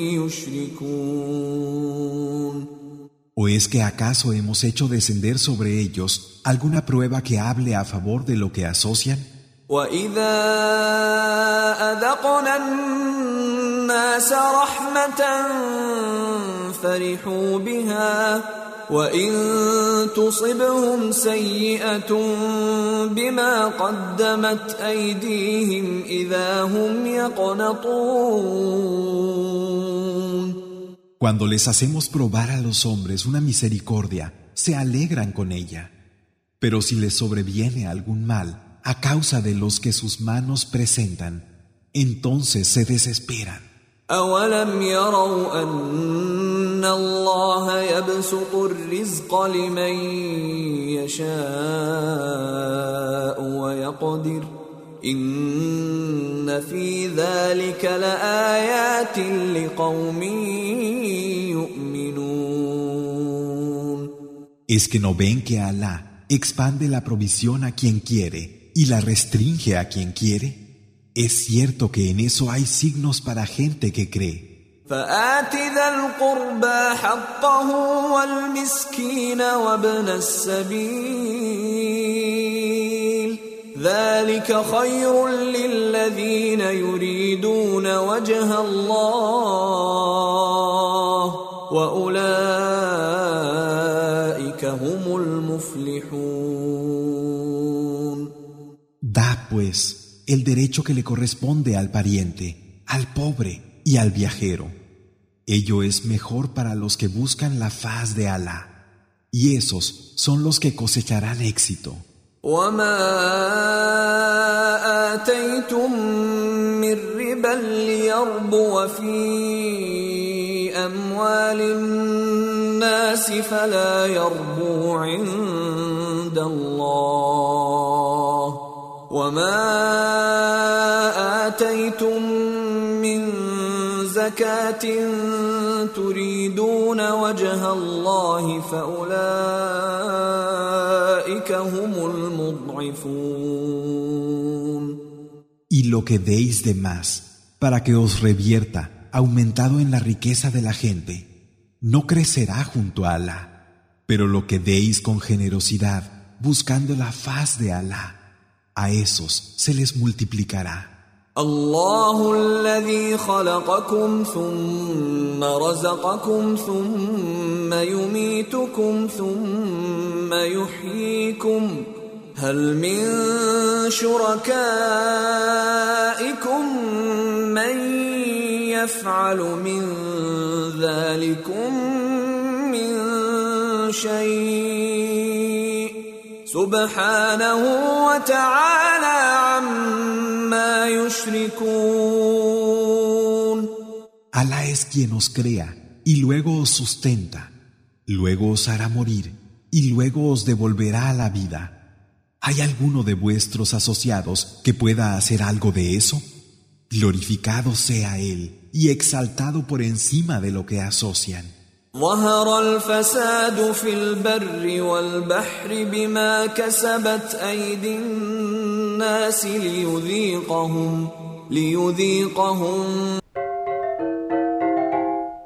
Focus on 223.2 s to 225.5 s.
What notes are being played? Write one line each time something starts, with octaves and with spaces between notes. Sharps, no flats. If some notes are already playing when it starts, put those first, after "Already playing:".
G4 C#5 F5
G4 C#5 F5
E5
E4 A#4 C#5
E4 A#4 C#5 F5
E4 G4 C5 F5
E5 G5
E4 G4 C5 F5 G#5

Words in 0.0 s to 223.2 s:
يشركون ¿O es que acaso hemos hecho descender sobre ellos alguna prueba que hable a favor de lo que asocian? وإذا أذقنا الناس رحمة فرحوا بها وإن تصبهم سيئة بما قدمت أيديهم إذا هم يقنطون Cuando les hacemos probar a los hombres una misericordia, se alegran con ella. Pero si les sobreviene algún mal a causa de los que sus manos presentan, entonces se desesperan. أولم يروا أن الله يبسط الرزق لمن يشاء ويقدر إن في ذلك لآيات لقوم يؤمنون ¿Es que no ven que Alá expande la provisión a quien quiere y la restringe a quien quiere? Es cierto que en eso hay signos para gente que cree. فآت ذا القربى حقه والمسكين وابن السبيل ذلك خير للذين يريدون وجه الله وأولئك هم المفلحون Da, pues, el derecho que le corresponde al pariente, al pobre y al viajero. Ello es mejor para los que buscan la faz de Alá, y esos son los que cosecharán éxito. وما آتيتم من ربا ليربو في أموال الناس فلا يربو عند الله وما آتيتم من زكاة تريدون وجه الله فأولئك هم المضعفون Y lo que deis de más, para que os revierta, aumentado en la riqueza de la gente, no crecerá junto a Alá. Pero lo que deis con generosidad, buscando la faz de Alá. A esos se les multiplicará. الله الذي خلقكم ثم رزقكم ثم يميتكم ثم يحييكم هل من شركائكم من يفعل من ذلكم من شيء سبحانه وتعالى عما يشركون Alá es quien os crea y luego os sustenta, luego os hará morir y luego os devolverá a la vida. ¿Hay alguno de vuestros asociados que pueda hacer algo de eso? Glorificado sea Él y exaltado por encima de lo que asocian. ظهر الفساد في البر والبحر بما كسبت أيدي الناس ليذيقهم ليذيقهم